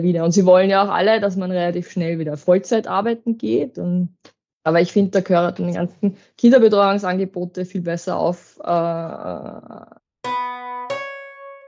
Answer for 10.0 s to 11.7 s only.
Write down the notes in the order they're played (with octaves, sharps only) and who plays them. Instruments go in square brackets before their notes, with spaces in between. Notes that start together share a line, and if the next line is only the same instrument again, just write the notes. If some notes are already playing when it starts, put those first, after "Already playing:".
[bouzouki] B3
C#5